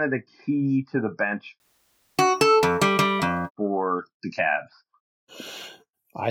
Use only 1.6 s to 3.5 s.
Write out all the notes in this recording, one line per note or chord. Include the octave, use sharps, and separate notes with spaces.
F#4
A4
F2
G3
G3
F2